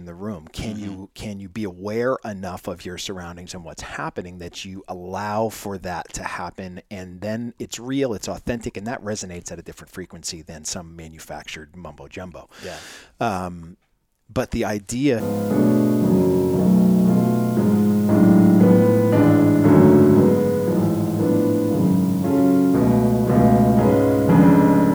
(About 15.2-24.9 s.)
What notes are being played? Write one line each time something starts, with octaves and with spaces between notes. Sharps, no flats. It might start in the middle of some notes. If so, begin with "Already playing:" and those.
Already playing: G#2 F3 B3 F4
B2 A3 D4 G#4 C#5
F#1 F2 C#3 F#3
B1 B2 A3
B2 A3 F4
G#2 F3 G#3
B1 A2 G#3 D4
A2 F3 B3
A1 G#2 G#3 D4
G#1 F#2 D3 F#3 A3
G#2 G#3 B3
A1 G#2 F3
A2 F3 B3 D4
G#1 F#2 C#3
C#3 F#3 C#4 F4 A4
C#2 B2 A3
C#2 B2 A3 F4
G#2 G#3 C#4 F4 B4
F1 F2 C#3 G#3 D4